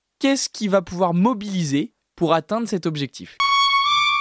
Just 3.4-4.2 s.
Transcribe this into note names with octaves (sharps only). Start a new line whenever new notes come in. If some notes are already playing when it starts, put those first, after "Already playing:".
Already playing: C#6
D6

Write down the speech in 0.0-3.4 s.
qu'est-ce qu'il va pouvoir mobiliser pour atteindre cet objectif?